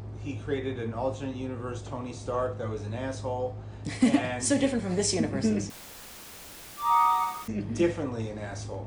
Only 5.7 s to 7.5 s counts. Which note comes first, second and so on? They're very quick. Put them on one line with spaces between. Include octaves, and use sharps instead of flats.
D6 A#5 D#6 F#5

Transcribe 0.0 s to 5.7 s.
he created an alternate universe Tony Stark that was an asshole, and so different from this universe.